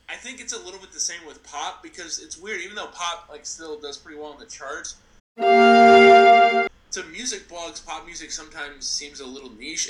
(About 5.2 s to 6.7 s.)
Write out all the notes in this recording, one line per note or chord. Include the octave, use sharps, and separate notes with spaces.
A#3 G4 F5